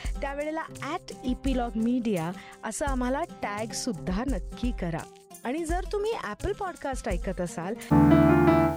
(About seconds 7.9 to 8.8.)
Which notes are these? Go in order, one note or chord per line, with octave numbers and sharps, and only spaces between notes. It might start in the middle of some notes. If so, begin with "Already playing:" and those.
Already playing: E2 D3 A3 D4
E4
F4
E4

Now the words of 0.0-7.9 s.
त्यावेळेला ॲट इपिलॉग मीडिया असं आम्हाला टॅगसुद्धा नक्की करा. आणि जर तुम्ही ॲपल पॉडकास्ट ऐकत असाल